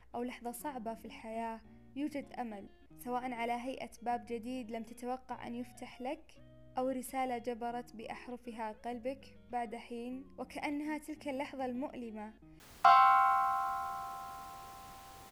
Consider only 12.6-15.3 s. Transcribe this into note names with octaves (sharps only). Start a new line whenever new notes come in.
F5 G5 C6 C#6 E6 F6